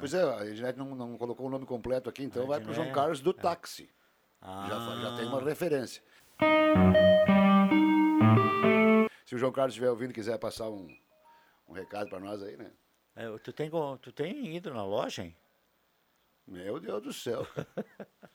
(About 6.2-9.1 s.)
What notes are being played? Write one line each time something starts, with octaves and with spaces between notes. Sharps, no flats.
D#4
F#2
D#5
G3
D#4
A2
G4
A3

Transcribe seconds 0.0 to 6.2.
Pois é, a Ednet não, não colocou o nome completo aqui, então A vai para o João Carlos do táxi. Ah. Já, já tem uma referência.